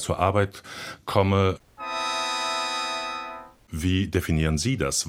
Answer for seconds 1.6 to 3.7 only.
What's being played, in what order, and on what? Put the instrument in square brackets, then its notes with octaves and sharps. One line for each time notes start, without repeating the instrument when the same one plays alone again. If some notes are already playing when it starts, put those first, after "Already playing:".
[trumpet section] B3 C4 E4 E5 A5 D#6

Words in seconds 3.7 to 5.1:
Wie definieren Sie das?